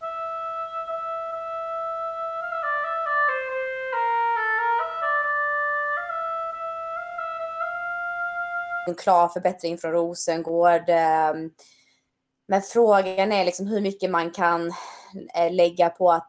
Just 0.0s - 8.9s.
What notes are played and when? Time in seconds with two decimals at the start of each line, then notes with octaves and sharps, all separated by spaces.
0.03 E5
0.89 E5
1.33 E5
2.43 F5
2.52 E5
2.63 D5
2.85 E5
3.06 D5
3.29 C5
3.50 C5
3.93 A#4
4.36 A4
4.58 A#4
4.80 E5
5.02 D5
5.24 D5
5.98 F5
6.10 E5
6.53 E5
6.97 F5
7.19 E5
7.39 E5
7.61 F5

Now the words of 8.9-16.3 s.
en klar förbättring från Rosengård. Eh, men frågan är liksom hur mycket man kan eh, lägga på att